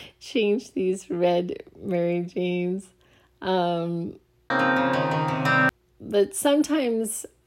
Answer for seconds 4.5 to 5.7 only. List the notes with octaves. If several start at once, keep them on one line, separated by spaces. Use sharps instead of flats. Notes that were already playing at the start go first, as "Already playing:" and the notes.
Already playing: C#3 A#3 C4 D#4
F3
C#3
D#3
D#3
C3
G3 C4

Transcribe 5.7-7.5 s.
but sometimes